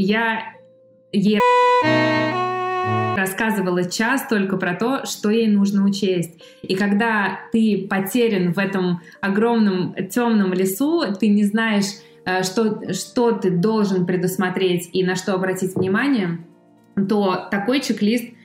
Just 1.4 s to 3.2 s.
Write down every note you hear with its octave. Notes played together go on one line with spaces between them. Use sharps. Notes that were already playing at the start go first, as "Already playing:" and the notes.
Already playing: B4
B2 A3 D#4
F#4
A2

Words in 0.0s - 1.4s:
я ей